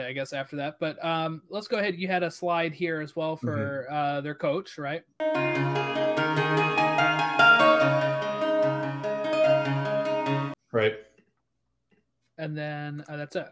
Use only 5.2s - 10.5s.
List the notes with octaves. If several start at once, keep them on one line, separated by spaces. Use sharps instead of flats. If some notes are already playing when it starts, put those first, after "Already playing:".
Already playing: D#4
C#3 F4
C#3
A#3 G#4
D#4
D#3 A#4
D#3 G#4
A#3 G#4
D#4 G#5
D#3 F5
D#3 G#5
A#3 F5
D#4 C#5
C#3 D#5
C#3
G#3
D#4
C#3
C#3
G#3
D#4
D#5
C#3 F5
C#3
G#3
D#4
C#3